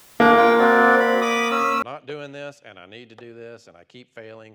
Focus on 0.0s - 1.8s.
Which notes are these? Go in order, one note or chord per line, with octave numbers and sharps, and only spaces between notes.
A#3 D4
F4 G5
C4 F#4 D5
B5
B5 D6 D#6
C#4 E6